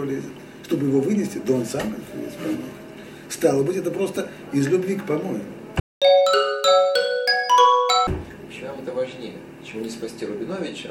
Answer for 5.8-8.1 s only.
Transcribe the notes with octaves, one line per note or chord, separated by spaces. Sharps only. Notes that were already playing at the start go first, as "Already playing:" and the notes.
C#5 F#5
E6
G#4 F#6
C#5 F#5 E6
B4 F#6
F#5 G#6
B5
B4 C#6
F#5 E6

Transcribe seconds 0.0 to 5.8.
лезет, чтобы его вынести, да он сам это лезет Стало быть, это просто из любви к помою.